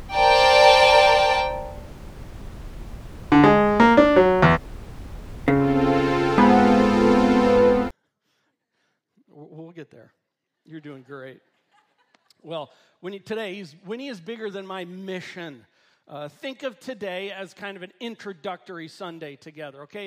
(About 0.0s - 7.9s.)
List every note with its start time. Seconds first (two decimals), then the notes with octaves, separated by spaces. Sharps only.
0.16 A#4 C5 D5 G5 A5
3.32 D3
3.44 G#3
3.80 A#3
3.97 D4
4.16 F#3
4.42 E2
5.48 C#3 C4 F4 A4
6.38 G#2 B3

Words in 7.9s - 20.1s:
We'll get there. You're doing great. Well, when he, today, he's, when he is bigger than my mission. Uh, think of today as kind of an introductory Sunday together, okay?